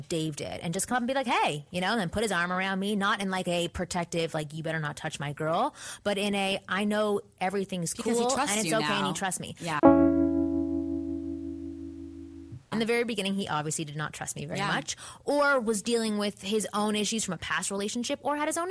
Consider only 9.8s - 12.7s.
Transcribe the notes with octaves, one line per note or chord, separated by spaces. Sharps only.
E2 C#4 E4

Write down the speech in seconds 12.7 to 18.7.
In the very beginning, he obviously did not trust me very Yeah. much or was dealing with his own issues from a past relationship or had his own